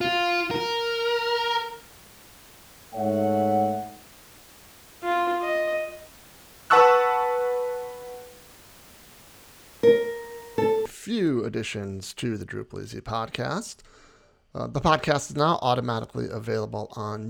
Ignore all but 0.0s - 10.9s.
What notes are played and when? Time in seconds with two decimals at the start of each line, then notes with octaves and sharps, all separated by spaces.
0.01 F4
0.51 A#4
2.94 G#2 A3 C#5 E5 F#5
5.03 F4
5.42 D#5
6.70 B4 F#5 A5 C#6 E6 F#6
9.83 A#4
10.58 A4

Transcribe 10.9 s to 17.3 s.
few additions to the Drupal Easy podcast. Uh, the podcast is now automatically available on